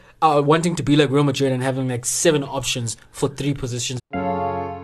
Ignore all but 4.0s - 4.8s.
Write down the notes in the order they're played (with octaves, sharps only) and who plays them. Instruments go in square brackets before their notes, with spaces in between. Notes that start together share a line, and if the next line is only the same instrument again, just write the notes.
[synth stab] F#2 F5 [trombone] C#3 [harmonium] F4 A4 C#5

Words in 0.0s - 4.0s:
are wanting to be like Real Madrid and having like seven options for three positions